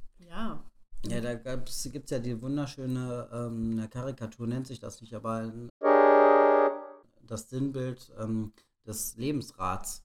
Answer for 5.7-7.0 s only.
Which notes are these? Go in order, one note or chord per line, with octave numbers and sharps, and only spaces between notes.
D4 G4 G#4 A#4 C#5 D#5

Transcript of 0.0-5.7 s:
ja, Ja, da gibt es ja die wunderschöne ähm, eine Karikatur, nennt sich das nicht, aber